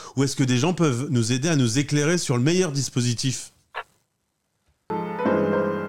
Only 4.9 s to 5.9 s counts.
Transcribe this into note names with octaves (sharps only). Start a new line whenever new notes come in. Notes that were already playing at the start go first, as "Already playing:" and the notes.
Already playing: G#2 F3 G#3 A4
B4
G2 E3 G#3 C5
C5